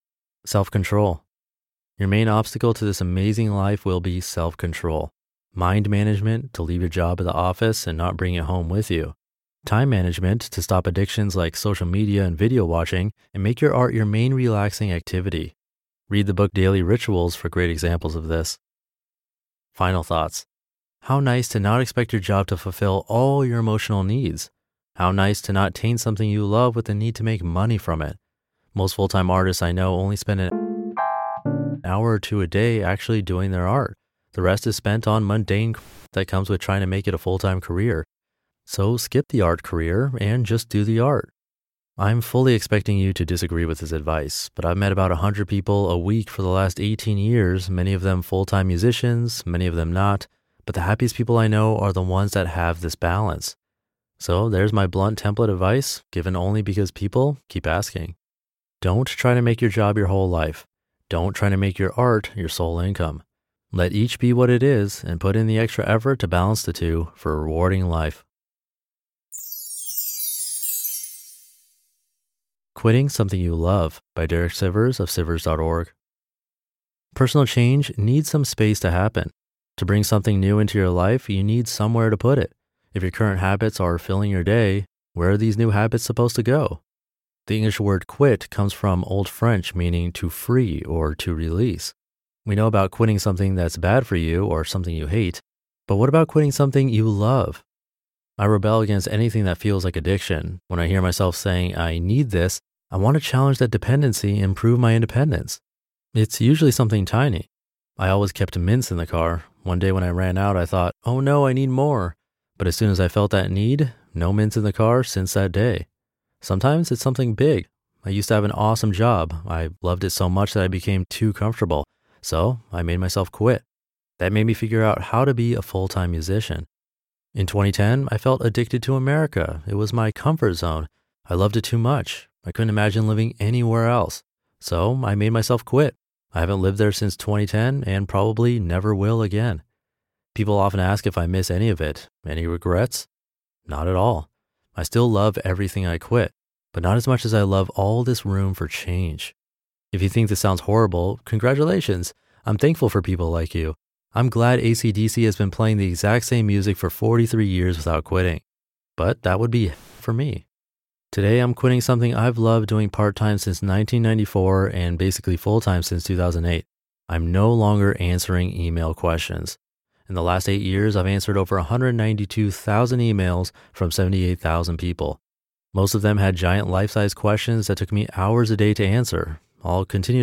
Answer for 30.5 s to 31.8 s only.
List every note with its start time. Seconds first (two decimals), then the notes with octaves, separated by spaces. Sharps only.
30.51 G#3 A3 F4
30.97 E5 G5 G#5 A#5 C6 D6
31.45 A#2 D3 C#4 D4